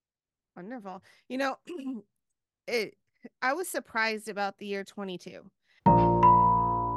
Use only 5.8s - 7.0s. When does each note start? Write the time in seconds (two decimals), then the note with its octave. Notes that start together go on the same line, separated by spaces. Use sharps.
5.86 A#1 A#2 F3 A#5
6.23 B5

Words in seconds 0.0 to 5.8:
Wonderful. You know, it. I was surprised about the year 22,